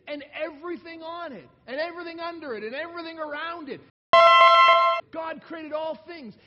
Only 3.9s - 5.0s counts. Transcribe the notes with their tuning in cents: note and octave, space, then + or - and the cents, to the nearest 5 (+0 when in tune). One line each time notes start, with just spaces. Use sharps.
E5 +30 C6 +10